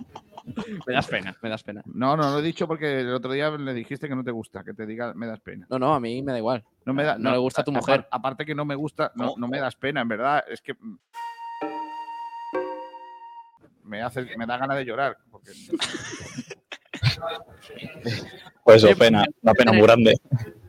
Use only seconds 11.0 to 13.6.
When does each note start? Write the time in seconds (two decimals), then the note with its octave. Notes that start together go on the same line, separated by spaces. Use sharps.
11.15 A#5
11.61 D#4 A4 D5 G5
12.53 D#4 F#4 C5